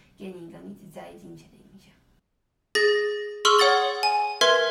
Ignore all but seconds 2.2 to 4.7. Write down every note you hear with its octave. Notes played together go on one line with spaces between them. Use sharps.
G#4 A6 A#6
G#4 C6 C#6 E6 F6
C#5 F#5 D#6 A6 G7
G#5
A#4 B4 E5 C6 G#6 G7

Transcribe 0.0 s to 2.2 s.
给你一个你只在意金钱的印象。